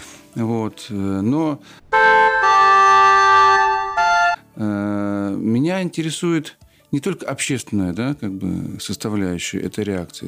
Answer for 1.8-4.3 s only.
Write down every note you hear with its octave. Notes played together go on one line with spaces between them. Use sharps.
A4 C5
G4 A5
F5 A5